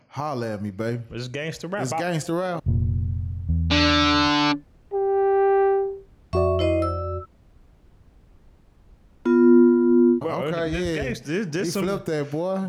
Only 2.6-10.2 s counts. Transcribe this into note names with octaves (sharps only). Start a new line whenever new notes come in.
F1 A#2
E2
D3
G4
F2 F#4 D5 E5 C#6
E4 C5 D#5
E6
B3 F4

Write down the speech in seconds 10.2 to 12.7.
Bro, okay, this yeah. Gangster, this, this he some, flipped that boy.